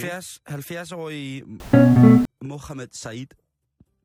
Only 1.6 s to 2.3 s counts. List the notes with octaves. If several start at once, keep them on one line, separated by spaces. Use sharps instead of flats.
B2 C#4
B2
A3